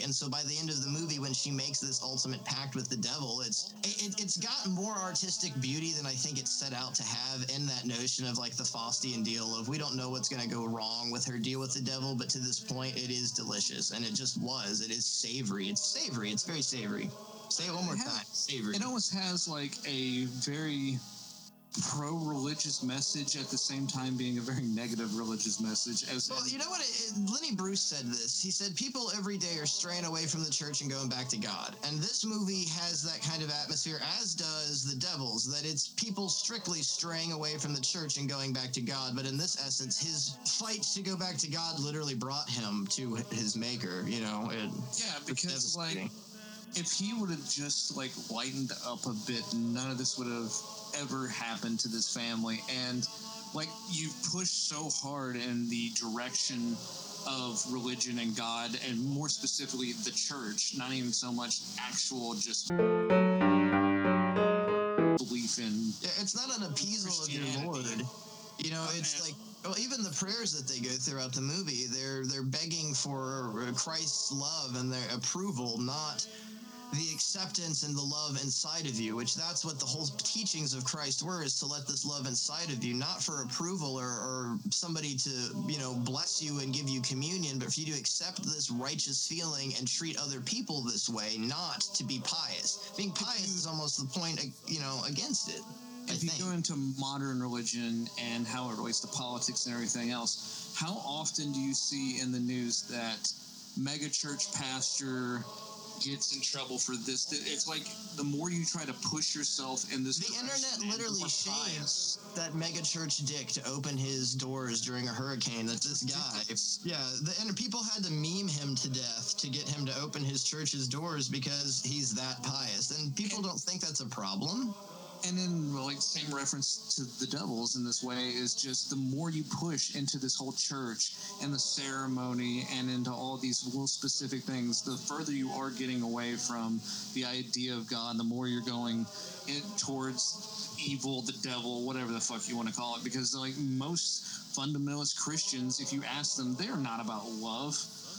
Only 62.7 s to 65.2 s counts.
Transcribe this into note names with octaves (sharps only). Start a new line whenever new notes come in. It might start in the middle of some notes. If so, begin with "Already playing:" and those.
Already playing: F3
A3
F#3
G2
G2
F#3
G#3
G#3
E3